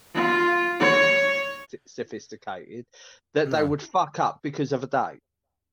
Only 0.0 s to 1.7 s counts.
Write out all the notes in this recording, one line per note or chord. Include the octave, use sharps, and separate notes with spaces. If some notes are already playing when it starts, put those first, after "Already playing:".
F4
C#5